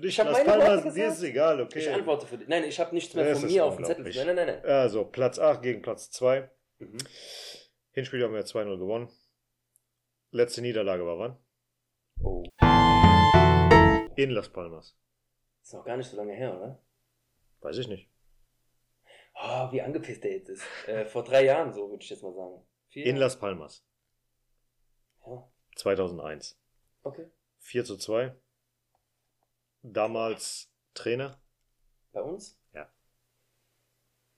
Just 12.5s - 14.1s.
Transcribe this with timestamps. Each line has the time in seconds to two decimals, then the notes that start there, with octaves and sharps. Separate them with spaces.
12.62 G#1 E2 A2 D3 A5 C6
13.03 F2 G#2 D3 F3 G#3
13.34 F2 B2 D3 E3 F#4 E5
13.71 F#1 C#2 D3 E4 A4 A#5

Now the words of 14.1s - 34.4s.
In Las Palmas. ist noch gar nicht so lange her, oder? Weiß ich nicht. Oh, wie angepisst der jetzt ist. Äh, vor drei Jahren, so würde ich jetzt mal sagen. Vier In Las Palmas. Ja, 2001. okay. 4 zu 2. Damals Trainer. Bei uns? Ja.